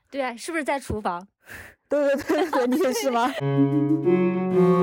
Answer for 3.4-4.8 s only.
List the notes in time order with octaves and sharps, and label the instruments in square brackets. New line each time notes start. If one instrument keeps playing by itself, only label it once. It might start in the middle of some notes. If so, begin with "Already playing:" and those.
Already playing: [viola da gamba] C#3
[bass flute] C#4
D4
D#4
[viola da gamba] F#3 [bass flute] F4
[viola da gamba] F3 [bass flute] F#4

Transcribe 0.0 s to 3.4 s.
对啊，是不是在厨房？对对对对，你也是吗？